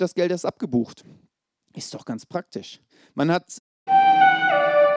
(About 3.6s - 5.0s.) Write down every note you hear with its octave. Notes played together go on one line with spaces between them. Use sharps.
G5
F#5
D5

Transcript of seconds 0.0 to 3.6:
das Geld erst abgebucht. Ist doch ganz praktisch. Man hat